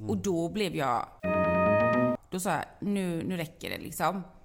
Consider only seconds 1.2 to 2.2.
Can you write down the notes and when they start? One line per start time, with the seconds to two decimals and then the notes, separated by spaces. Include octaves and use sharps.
1.23 F#2 G#3 D#4 G#4 D#5
1.34 F#2
1.44 F2
1.55 F#2
1.66 G#2
1.80 A#2
1.93 B2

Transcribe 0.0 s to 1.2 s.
Och då blev jag,